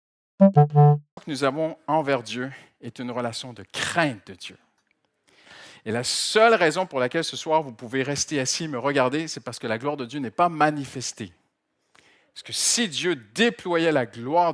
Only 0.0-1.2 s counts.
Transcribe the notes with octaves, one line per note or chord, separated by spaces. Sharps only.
G3
D3
D3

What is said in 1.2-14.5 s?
que nous avons envers Dieu est une relation de crainte de Dieu. Et la seule raison pour laquelle ce soir vous pouvez rester assis et me regarder, c'est parce que la gloire de Dieu n'est pas manifestée. Parce que si Dieu déployait la gloire